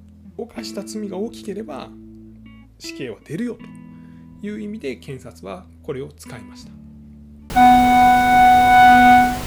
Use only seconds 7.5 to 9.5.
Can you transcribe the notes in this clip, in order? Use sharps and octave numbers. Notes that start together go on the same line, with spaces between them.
B3 F#5